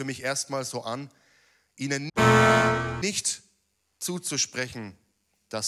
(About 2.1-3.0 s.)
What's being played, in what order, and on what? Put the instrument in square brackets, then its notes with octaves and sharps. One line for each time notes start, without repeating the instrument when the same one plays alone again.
[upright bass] E1 [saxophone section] F2 A#2 A3